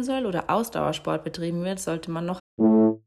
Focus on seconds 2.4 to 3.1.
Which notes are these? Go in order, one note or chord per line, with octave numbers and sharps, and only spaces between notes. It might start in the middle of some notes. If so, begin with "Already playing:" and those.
A2